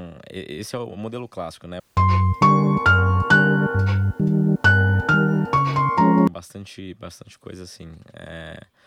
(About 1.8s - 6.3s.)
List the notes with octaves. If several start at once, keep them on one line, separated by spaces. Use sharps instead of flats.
F#2 C6
D3 G3 C#6
F#2 F6
D3 G3 F#6
G2
D#3 G3
G2 F#6
D#3 G3 F6
C#3 C#6
C6
F3 G#3 C#4 A#5